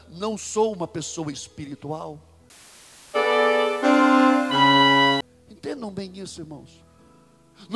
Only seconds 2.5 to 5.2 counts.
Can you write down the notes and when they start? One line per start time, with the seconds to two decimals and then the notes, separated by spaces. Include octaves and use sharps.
3.15 B3 G#4 A4 D5
3.83 C4 D4 F4
4.51 C#3 B5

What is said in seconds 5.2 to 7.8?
Entendam bem isso, irmãos. Não